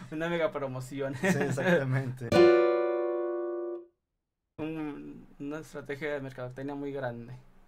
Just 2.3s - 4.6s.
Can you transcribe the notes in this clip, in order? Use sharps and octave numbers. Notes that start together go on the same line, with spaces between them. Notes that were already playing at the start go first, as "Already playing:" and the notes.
F4 F#4 B4 C#5 D5